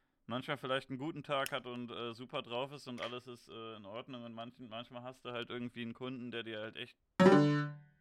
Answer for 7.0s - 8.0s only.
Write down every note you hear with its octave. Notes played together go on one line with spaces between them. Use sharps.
F#3
G3
D3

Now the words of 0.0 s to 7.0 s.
manchmal vielleicht einen guten Tag hat und äh, super drauf ist und alles ist äh, in Ordnung und manchen, manchmal hast du halt irgendwie einen Kunden, der dir halt echt